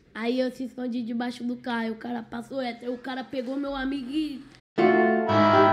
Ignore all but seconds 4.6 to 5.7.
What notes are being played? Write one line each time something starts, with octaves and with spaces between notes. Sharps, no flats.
A3 F4 F#4
G#2 D#3 E5 B5
G4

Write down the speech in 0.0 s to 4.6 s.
aí eu se escondi debaixo do carro. O cara passou reto. Aí o cara pegou meu amigo e.